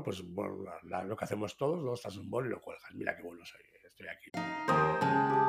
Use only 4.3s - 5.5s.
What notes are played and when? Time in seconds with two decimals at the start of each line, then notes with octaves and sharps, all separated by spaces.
4.34 D#4 F5
4.68 D#2 A#4 C5 D#5 G5
5.01 C#3 G#3 A5
5.30 G4 A5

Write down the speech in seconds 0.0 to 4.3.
Pues bueno, lo que hacemos todos, ¿no? Estás un bol y lo cuelgas. Mira qué bueno soy, estoy aquí.